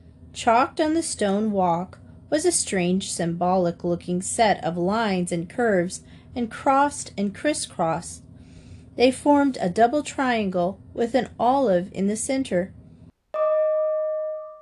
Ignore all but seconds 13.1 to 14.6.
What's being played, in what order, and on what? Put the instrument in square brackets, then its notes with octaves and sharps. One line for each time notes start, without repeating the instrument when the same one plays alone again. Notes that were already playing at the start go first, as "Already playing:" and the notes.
[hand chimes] D#5 D6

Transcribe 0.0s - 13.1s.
Chalked on the stone walk was a strange symbolic looking set of lines and curves and crossed and crisscrossed. They formed a double triangle with an olive in the center.